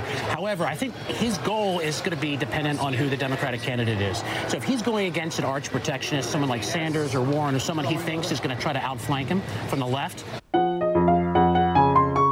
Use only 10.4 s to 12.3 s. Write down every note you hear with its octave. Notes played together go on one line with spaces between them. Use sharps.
F3 F#5
D#5
F2
F5
F2 F#5
F#5
C#3 G#5
C6
C#6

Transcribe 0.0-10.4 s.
However, I think his goal is going to be dependent on who the Democratic candidate is. So if he's going against an arch protectionist, someone like Sanders or Warren, or someone he thinks is going to try to outflank him from the left